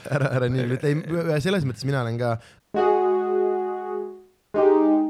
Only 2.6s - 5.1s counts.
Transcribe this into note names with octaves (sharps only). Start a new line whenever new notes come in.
G#3 F#4 G#4
G#3 D#4 G4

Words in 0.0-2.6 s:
ära, ära nii ütle, ei selles mõttes mina olen ka,